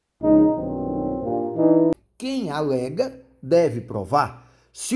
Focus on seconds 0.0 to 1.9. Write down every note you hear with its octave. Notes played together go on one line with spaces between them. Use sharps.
A#1 C#3 G#3 D#4
B1 G2 A#2 D#3 F#3 C4
G2 A#2
E3 D4 D#4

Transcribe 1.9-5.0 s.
quem alega deve provar. Se